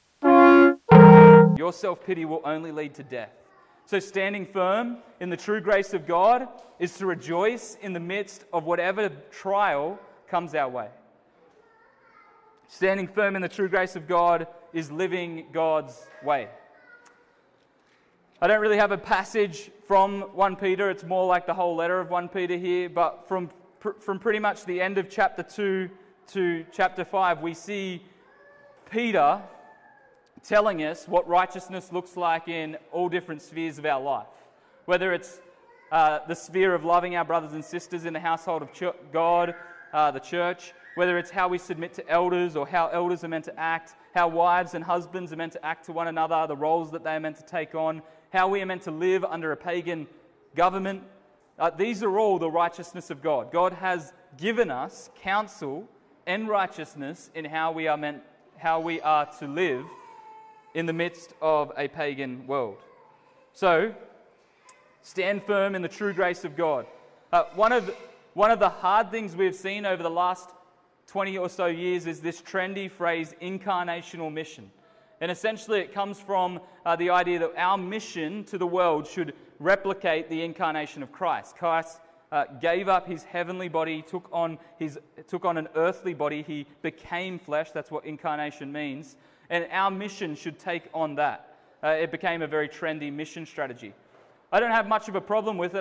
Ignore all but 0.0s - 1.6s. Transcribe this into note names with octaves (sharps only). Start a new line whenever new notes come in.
C#4 F4
E3 G3 A#4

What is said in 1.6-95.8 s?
Your self pity will only lead to death. So, standing firm in the true grace of God is to rejoice in the midst of whatever trial comes our way. Standing firm in the true grace of God is living God's way. I don't really have a passage from 1 Peter, it's more like the whole letter of 1 Peter here, but from, from pretty much the end of chapter 2 to chapter 5, we see Peter telling us what righteousness looks like in all different spheres of our life. Whether it's uh, the sphere of loving our brothers and sisters in the household of ch- God, uh, the church, whether it's how we submit to elders or how elders are meant to act, how wives and husbands are meant to act to one another, the roles that they are meant to take on, how we are meant to live under a pagan government. Uh, these are all the righteousness of God. God has given us counsel and righteousness in how we are meant, how we are to live in the midst of a pagan world. So, stand firm in the true grace of God. Uh, one, of, one of the hard things we've seen over the last 20 or so years is this trendy phrase, incarnational mission. And essentially, it comes from uh, the idea that our mission to the world should replicate the incarnation of Christ. Christ uh, gave up his heavenly body, took on, his, took on an earthly body, he became flesh. That's what incarnation means. And our mission should take on that. Uh, it became a very trendy mission strategy. I don't have much of a problem with it.